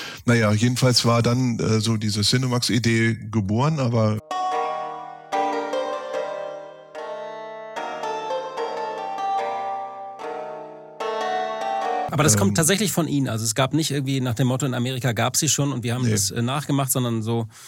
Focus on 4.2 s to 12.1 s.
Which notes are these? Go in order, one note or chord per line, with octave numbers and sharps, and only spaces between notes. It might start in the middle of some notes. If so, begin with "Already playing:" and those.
Already playing: D#3
F#4
D#3 G3 A#3
D3 G3 A#3 G4
A#4
C5
D5
D#3 G3 C5
D#3 A3
D#3 F#3 A#3 A#4
A4
C5
D#3 F#3 A3 A#4
A4
G4
G4
C3 G3 A#3
D#3 F#3 A3
D#3 A3 A4
F#4
G4
D3 F#3 A#3 F#4